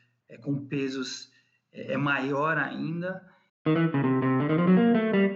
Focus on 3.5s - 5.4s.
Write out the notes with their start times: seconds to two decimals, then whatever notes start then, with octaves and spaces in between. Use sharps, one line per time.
3.66 D#3
3.76 E3
3.94 C#3
4.04 C3
4.22 C3
4.40 D3
4.49 D#3
4.58 F3
4.67 F#3
4.77 A#3
4.95 A3
5.13 G3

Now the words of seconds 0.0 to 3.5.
é, com pesos é, é maior ainda,